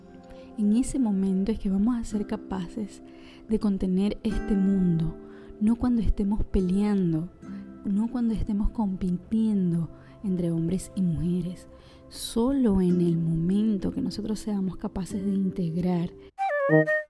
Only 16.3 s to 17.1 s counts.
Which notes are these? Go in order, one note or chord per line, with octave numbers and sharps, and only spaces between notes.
G5
D5
C#5
D#3 D#5
D#5